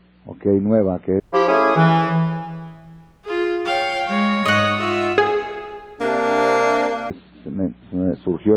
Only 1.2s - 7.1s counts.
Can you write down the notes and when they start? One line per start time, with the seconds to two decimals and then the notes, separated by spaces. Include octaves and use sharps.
1.33 F3 E4 G4
1.48 A3 C#4 E4 G#4
1.76 E3
3.24 F4 G#4
3.66 C#5 F5 G5
4.07 G#3 C#5
4.46 G#2 D#5 F#5
4.76 F4 E5
5.18 G#4
6.00 C3 A#3 D4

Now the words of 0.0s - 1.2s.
ok, nueva, que